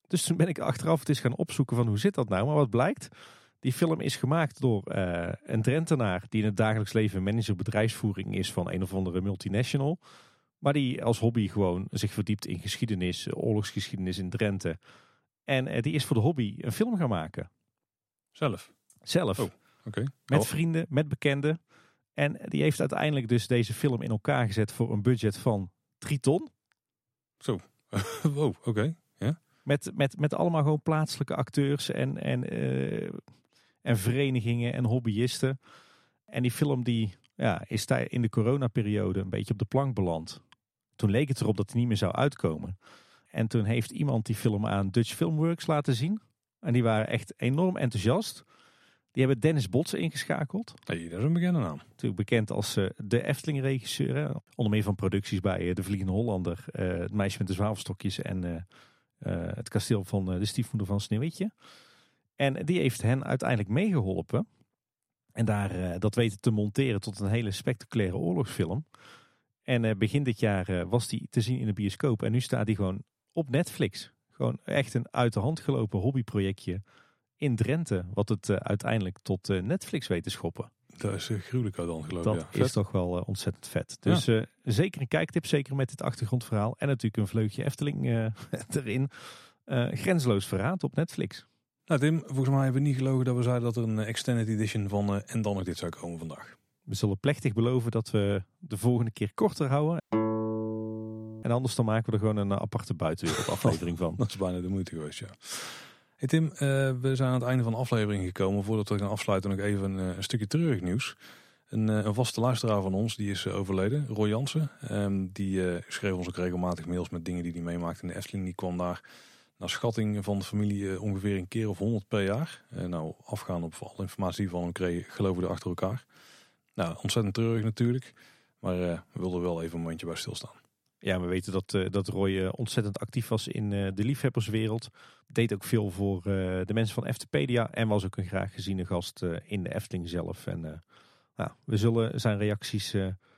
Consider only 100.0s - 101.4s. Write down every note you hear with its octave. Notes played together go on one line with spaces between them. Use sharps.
A2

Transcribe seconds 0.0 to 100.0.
Dus toen ben ik achteraf het eens gaan opzoeken van hoe zit dat nou. Maar wat blijkt, die film is gemaakt door uh, een Drentenaar die in het dagelijks leven manager bedrijfsvoering is van een of andere multinational. Maar die als hobby gewoon zich verdiept in geschiedenis, oorlogsgeschiedenis in Drenthe. En uh, die is voor de hobby een film gaan maken. Zelf? Zelf. Oh, Met oh. vrienden, met bekenden. En die heeft uiteindelijk dus deze film in elkaar gezet voor een budget van 3 ton. Zo, wow, oké. Ja. Met, met, met allemaal gewoon plaatselijke acteurs en, en uh, en verenigingen en hobbyisten. En die film die, ja, is daar in de coronaperiode een beetje op de plank beland. Toen leek het erop dat hij niet meer zou uitkomen. En toen heeft iemand die film aan Dutch Filmworks laten zien. En die waren echt enorm enthousiast. Die hebben Dennis Bots ingeschakeld. Hey, dat is een bekende naam. Natuurlijk bekend als uh, de Efteling-regisseur. Onder meer van producties bij uh, De Vliegende Hollander, uh, Het Meisje met de Zwavelstokjes en Het Kasteel van de Stiefmoeder van Sneeuwwitje. En die heeft hen uiteindelijk meegeholpen. En daar dat weten te monteren tot een hele spectaculaire oorlogsfilm. En begin dit jaar was die te zien in de bioscoop. En nu staat die gewoon op Netflix. Gewoon echt een uit de hand gelopen hobbyprojectje in Drenthe. Wat het uiteindelijk tot Netflix weet te schoppen. Dat is gruwelijk uit de hand gelopen. Dat is toch wel ontzettend vet. Dus ja. zeker een kijktip, zeker met dit achtergrondverhaal. En natuurlijk een vleugje Efteling erin. Grensloos verraad op Netflix. Nou Tim, volgens mij hebben we niet gelogen dat we zeiden dat er een extended edition van uh, En dan nog dit zou komen vandaag. We zullen plechtig beloven dat we de volgende keer korter houden.